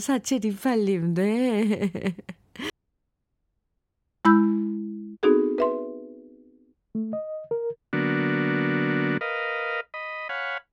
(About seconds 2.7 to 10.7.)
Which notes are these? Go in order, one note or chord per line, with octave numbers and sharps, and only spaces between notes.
G#3 E4 B5 E6 G6
B3 C4 D#4 F#4 G#4 A4
B4 E5 C6
A3
D#5
A#4
D3 F#3 A#3 B3 D4 F#4
A#4 B4 D#5 F5
D#5 B5
C#5 F5 F#5 G#5 B5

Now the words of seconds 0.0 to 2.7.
4728님, 네.